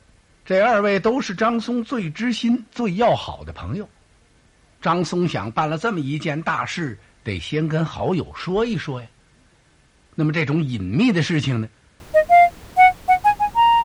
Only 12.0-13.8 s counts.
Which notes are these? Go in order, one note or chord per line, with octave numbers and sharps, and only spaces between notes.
D#5
F5
F#5
F#5
G#5
G#5
A#5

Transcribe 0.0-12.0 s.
这二位都是张松最知心、最要好的朋友。张松想办了这么一件大事，得先跟好友说一说呀。那么这种隐秘的事情呢，